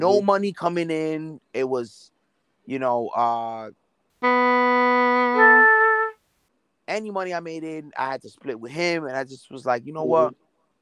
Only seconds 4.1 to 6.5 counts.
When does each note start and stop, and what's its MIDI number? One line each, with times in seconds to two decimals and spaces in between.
4.24 5.59 59
5.34 6.04 69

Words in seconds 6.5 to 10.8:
any money I made in, I had to split with him, and I just was like, you know mm-hmm. what,